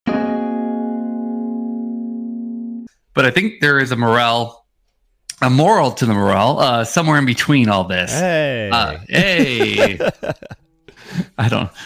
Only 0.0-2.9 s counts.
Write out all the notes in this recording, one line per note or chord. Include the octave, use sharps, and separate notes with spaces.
A#3 C4 F#4 G#4 D#5